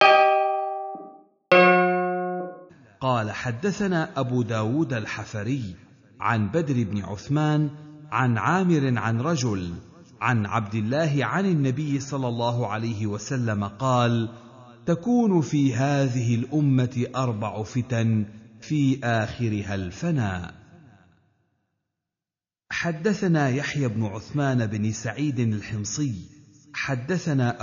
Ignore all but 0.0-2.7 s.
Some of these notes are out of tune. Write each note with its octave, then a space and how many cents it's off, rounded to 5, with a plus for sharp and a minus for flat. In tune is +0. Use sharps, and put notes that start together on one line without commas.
G4 -15 D#5 +0 G5 +35
F#3 -45 C#5 -45